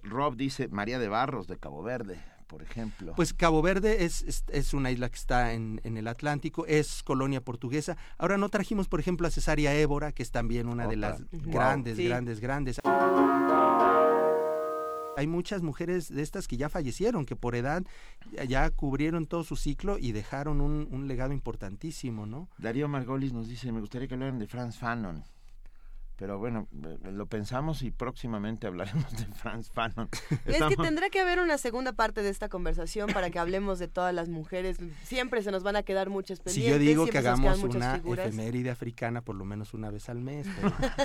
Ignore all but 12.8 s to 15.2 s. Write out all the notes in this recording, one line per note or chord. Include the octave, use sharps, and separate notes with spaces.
C#3 F#3 C#4 F4
F#4
C#3 F#3 C#4 F4 G#4
D#3 A#3 D#4
D#3 A#3 D#4 F#4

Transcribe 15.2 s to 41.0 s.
Hay muchas mujeres de estas que ya fallecieron, que por edad ya, ya cubrieron todo su ciclo y dejaron un, un legado importantísimo, ¿no? Darío Margolis nos dice, me gustaría que hablaran de Franz Fanon. Pero bueno, eh, lo pensamos y próximamente hablaremos de Franz Fanon. Es que tendrá que haber una segunda parte de esta conversación para que hablemos de todas las mujeres. Siempre se nos van a quedar muchas Si pendientes. yo digo que hagamos una figuras. efeméride africana por lo menos una vez al mes, pero